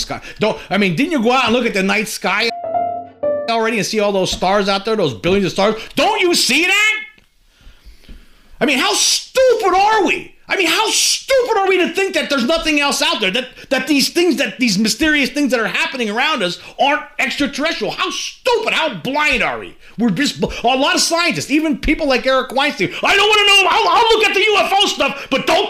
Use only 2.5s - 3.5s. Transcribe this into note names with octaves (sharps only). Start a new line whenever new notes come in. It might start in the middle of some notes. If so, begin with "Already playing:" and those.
Already playing: F5
E5
F5
D5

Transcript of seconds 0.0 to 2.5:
sky? Don't I mean, didn't you go out and look at the night sky